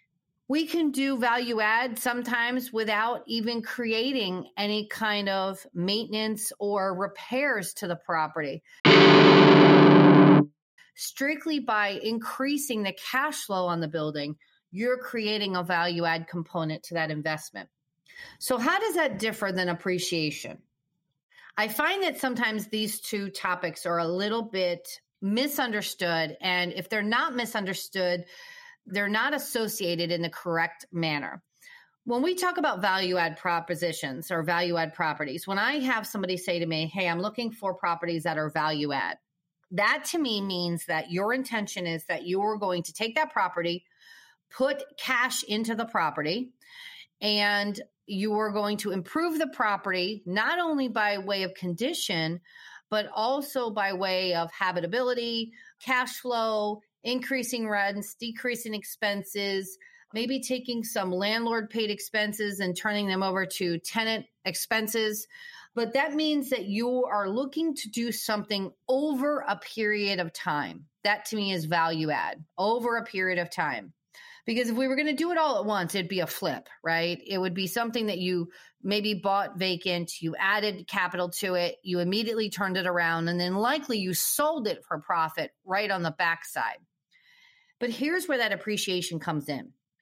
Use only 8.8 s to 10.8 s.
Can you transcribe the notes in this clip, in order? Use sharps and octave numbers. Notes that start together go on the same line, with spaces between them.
D3 D#3 F#3 F#4 G4 A4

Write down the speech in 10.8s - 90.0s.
Strictly by increasing the cash flow on the building, you're creating a value add component to that investment. So, how does that differ than appreciation? I find that sometimes these two topics are a little bit misunderstood. And if they're not misunderstood, they're not associated in the correct manner when we talk about value add propositions or value add properties, when I have somebody say to me, Hey, I'm looking for properties that are value add, that to me means that your intention is that you're going to take that property, put cash into the property, and you are going to improve the property not only by way of condition, but also by way of habitability, cash flow, increasing rents, decreasing expenses, maybe taking some landlord paid expenses and turning them over to tenant expenses. But that means that you are looking to do something over a period of time. That to me is value add over a period of time. Because if we were going to do it all at once, it'd be a flip, right? It would be something that you maybe bought vacant, you added capital to it, you immediately turned it around, and then likely you sold it for profit right on the backside. But here's where that appreciation comes in.